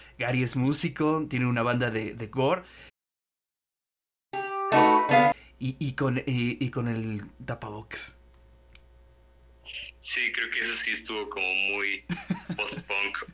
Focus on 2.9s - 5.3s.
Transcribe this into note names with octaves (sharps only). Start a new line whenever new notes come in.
G4
A3 D#4 F#4 B4
D3 B3 F5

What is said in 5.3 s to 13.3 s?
y, y con, y con el tapabocas. Sí, creo que eso sí estuvo como muy post-punk.